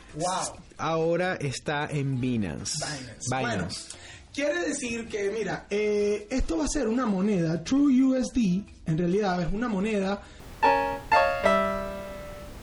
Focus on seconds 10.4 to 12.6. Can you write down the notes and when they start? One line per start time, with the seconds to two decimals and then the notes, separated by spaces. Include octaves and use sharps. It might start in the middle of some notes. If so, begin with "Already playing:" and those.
10.63 C#4 A#4 G#5 A5
11.12 C#5 D#5 F5 A5
11.44 G3 E5